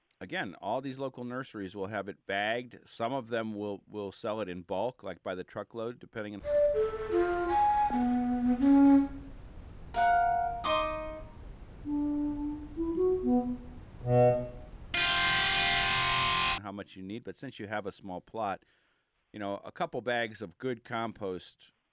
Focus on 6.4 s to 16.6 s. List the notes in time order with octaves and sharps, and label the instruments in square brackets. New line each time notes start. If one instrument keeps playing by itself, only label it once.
[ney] D5
A4
F4
G#5
B3
C#4
[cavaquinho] A#4 F5 F#5
D#4 C6 D6 D#6
[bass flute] D4
E4
F#4
B3
[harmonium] B2
[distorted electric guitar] F4 G4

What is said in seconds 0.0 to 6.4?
again, all these local nurseries will have it bagged. Some of them will will sell it in bulk, like by the truckload, depending on